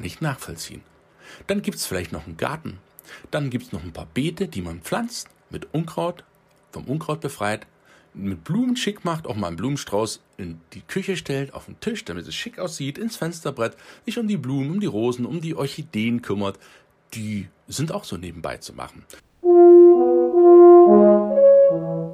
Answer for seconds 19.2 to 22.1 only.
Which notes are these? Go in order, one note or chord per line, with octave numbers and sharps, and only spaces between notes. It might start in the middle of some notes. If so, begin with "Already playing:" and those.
F4
B3
F4
G#3
C#5
E3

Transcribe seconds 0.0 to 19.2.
ich nachvollziehen. Dann gibt's vielleicht noch einen Garten. Dann gibt's noch ein paar Beete, die man pflanzt, mit Unkraut, vom Unkraut befreit mit Blumen schick macht, auch mal einen Blumenstrauß in die Küche stellt, auf den Tisch, damit es schick aussieht, ins Fensterbrett, sich um die Blumen, um die Rosen, um die Orchideen kümmert, die sind auch so nebenbei zu machen.